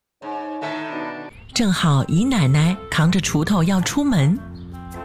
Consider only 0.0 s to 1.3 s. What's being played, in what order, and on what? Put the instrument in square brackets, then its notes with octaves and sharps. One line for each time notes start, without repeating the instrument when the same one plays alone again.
[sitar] G#2 [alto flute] D#4 [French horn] C#5
[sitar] A2 D#3 A4 [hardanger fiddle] E5
[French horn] B2 [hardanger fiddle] D4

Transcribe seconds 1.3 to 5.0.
正好姨奶奶扛着锄头要出门，